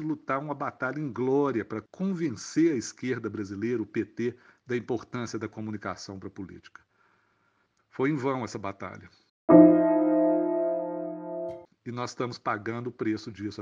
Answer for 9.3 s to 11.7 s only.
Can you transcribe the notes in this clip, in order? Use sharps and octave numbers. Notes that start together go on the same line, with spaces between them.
F3 D#4 E4